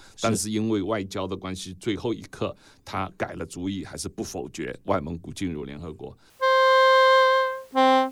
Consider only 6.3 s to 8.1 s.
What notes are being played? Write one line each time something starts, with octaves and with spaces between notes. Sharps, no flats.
C5
C4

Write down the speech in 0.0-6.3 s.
但是因为外交的关系，最后一刻他改了主意，还是不否决外蒙古进入联合国。